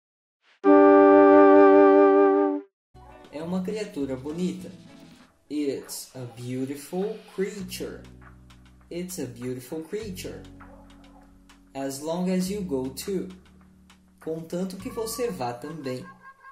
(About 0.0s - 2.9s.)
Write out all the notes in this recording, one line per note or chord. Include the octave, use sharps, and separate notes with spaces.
D4 G4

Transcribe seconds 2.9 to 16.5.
É uma criatura bonita. It's a beautiful creature. It's a beautiful creature. As long as you go too. Contanto que você vá também.